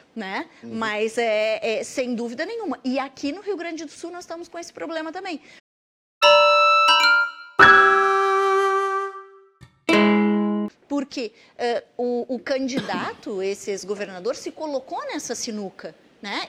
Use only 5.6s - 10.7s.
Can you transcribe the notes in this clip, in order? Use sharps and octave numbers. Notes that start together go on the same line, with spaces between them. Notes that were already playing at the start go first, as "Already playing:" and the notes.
D5 A#5 B5 E6
A#5 B5 G6
F6 D7
G4 E6 F#6 G#6
G#3 E4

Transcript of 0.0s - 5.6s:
né? Uhum. Mas é, é, sem dúvida nenhuma. E aqui no Rio Grande do Sul nós estamos com esse problema também,